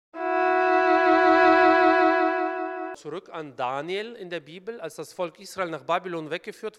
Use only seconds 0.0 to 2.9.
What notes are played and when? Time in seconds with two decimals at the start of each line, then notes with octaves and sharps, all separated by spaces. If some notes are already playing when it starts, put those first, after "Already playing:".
0.19 E4 F#4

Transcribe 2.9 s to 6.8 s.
zurück an Daniel in der Bibel, als das Volk Israel nach Babylon weggeführt